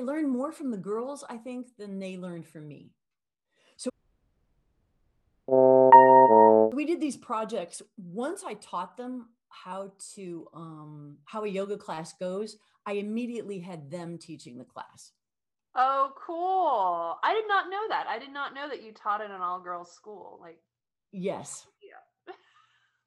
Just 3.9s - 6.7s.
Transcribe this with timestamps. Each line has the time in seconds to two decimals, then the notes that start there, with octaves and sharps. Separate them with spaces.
5.50 C3
5.92 C3 A#5
6.28 A2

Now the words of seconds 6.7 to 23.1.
we did these projects once i taught them how to um, how a yoga class goes i immediately had them teaching the class Oh, cool. I did not know that. I did not know that you taught in an all girls school. Like, yes. Yeah.